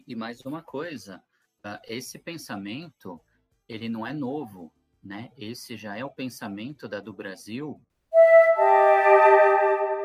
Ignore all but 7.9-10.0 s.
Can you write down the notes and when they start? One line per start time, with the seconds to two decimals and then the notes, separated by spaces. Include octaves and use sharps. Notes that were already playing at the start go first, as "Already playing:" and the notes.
8.12 E5
8.57 G4 D#5 A5